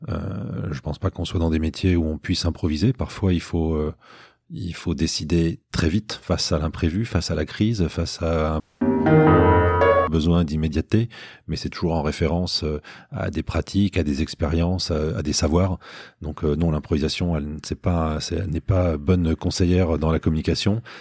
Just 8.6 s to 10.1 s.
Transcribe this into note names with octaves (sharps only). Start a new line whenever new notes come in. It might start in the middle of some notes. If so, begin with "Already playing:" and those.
D#2
D#3
F2
C#5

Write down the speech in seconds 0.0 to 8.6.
Euh, je pense pas qu'on soit dans des métiers où on puisse improviser. Parfois, il faut euh, il faut décider très vite face à l'imprévu, face à la crise, face à un